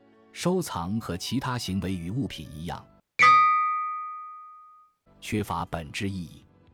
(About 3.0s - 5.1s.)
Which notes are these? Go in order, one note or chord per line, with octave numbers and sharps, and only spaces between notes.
D#6 B6 C#7 D7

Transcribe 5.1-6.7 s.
缺乏本质意义。